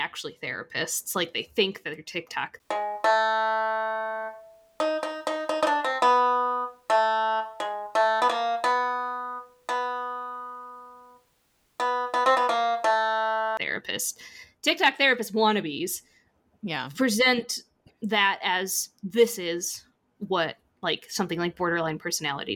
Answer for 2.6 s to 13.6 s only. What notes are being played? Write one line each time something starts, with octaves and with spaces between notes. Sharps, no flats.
G#3
A3
D#4
D#4
D#4
D#4
D#4
D4
C4
B3
A3
G#3
A3
B3
A#3
B3
B3
B3
B3
C4
B3
A#3
A3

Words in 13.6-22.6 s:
therapists TikTok therapist wannabes yeah. present that as this is what like something like borderline personality